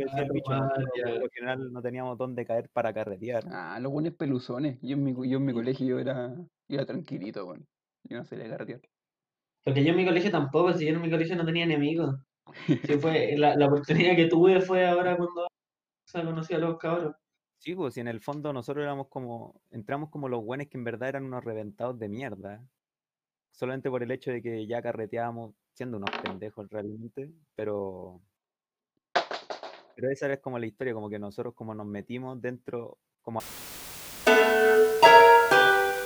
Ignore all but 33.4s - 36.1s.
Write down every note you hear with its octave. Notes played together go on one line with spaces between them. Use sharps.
A3 B3 A4
A#4 C#5 E5 A#5
G4 B4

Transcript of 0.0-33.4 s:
que decía el bicho, por lo general no teníamos dónde caer para carretear. Ah, los buenos peluzones. Yo en mi, yo en mi colegio yo era, yo era tranquilito, weón. Yo no sabía carretear. Porque yo en mi colegio tampoco, si yo en mi colegio no tenía ni amigos. Sí, fue, la, la oportunidad que tuve fue ahora cuando se conocí a los cabros. Sí, pues si en el fondo nosotros éramos como, entramos como los buenos que en verdad eran unos reventados de mierda. Solamente por el hecho de que ya carreteábamos siendo unos pendejos realmente, pero... Pero esa es como la historia, como que nosotros como nos metimos dentro, como